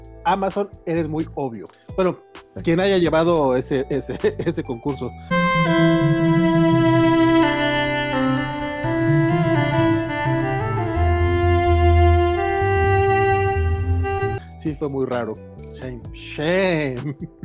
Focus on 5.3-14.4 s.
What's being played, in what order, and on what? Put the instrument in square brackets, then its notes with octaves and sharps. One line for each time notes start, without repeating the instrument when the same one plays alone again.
[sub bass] F3 [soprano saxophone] C5
[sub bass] E3
[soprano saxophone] E4
[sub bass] E3
D3
E3
F3
E3
C3
B2
C3
[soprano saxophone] D4
C4
D4
D4
[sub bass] B2 [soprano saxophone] E4
[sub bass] D3
[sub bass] E3 [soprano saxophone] F4
[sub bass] B2 [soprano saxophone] E4
[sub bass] C3 [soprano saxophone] D4
[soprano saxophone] E4
[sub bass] A2
[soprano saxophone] D4
[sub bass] C3 [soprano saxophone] E4
[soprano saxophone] G4
[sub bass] A2 [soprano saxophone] A4
[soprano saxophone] F4
E4
[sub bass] E2 [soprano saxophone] F4
[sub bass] F2
F2
E2
[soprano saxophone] G4
[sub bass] G2
F2
G2
A2
G2
E2
F2
[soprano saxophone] G4
[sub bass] A2 [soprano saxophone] G4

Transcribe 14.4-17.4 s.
sí fue muy raro. Shame, shame.